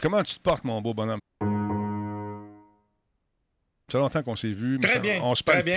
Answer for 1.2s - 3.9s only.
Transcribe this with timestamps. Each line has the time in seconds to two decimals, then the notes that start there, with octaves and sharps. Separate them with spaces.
1.41 G#2
1.69 G#2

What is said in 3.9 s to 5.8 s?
Ça fait longtemps qu'on s'est vu. mais Très ça- bien. On se très parle bien.